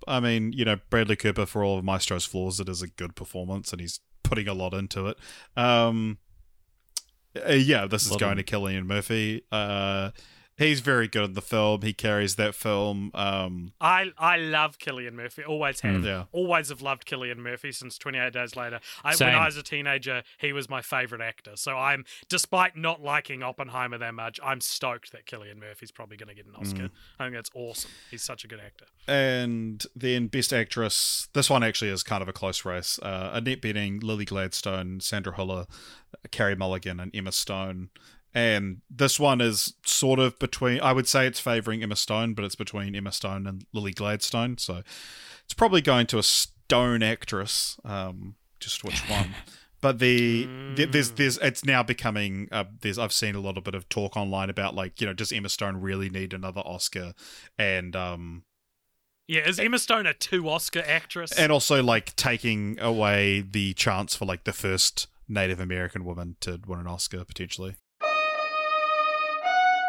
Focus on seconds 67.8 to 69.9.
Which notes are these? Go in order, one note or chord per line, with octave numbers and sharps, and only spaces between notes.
D#5
D#5
F#5